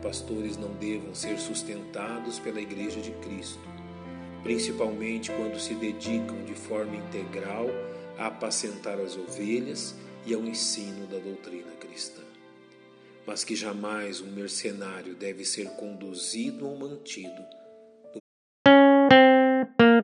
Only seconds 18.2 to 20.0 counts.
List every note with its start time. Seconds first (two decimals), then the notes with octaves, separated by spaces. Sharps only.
18.66 C#4
19.11 C4
19.79 A#3